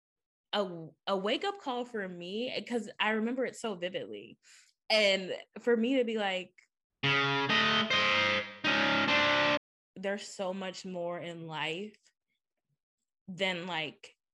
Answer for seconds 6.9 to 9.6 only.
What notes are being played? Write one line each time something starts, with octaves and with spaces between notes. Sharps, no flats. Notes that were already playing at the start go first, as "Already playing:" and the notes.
C#3
A3 D#5
C5 D#5
C#4 D#4
D4 C5